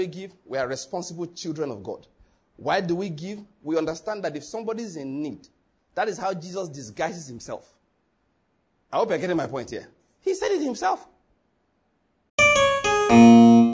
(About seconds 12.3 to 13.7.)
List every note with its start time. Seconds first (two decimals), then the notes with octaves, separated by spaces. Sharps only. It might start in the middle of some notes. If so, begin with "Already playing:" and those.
12.39 D5
12.56 C#5
12.84 G#4
13.10 A#2